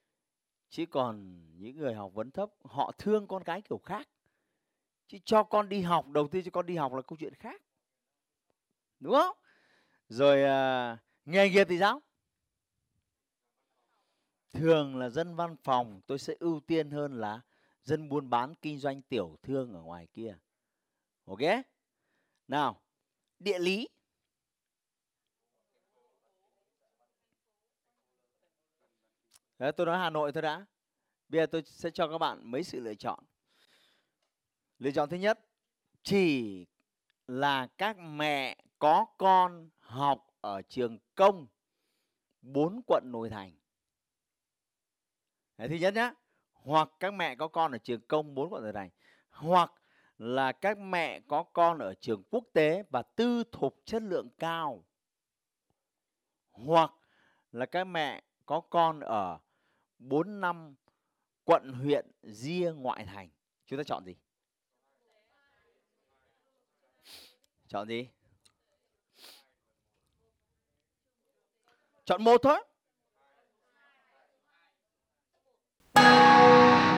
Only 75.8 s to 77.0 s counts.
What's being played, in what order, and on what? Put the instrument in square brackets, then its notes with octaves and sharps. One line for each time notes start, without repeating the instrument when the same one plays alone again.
[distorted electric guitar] D#3 F#3 [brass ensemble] B3 [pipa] G#4